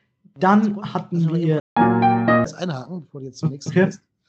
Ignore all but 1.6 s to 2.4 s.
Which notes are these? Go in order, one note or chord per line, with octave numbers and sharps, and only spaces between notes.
A#2 F#3 A#3 G#5
G5
A#2 D#5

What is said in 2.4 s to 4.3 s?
Ich einhaken, bevor du jetzt zum nächsten okay.